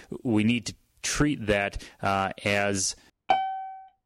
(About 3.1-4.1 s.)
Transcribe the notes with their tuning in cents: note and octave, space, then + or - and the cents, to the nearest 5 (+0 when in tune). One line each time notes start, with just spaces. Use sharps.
G5 -40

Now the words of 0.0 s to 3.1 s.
we need to treat that uh, as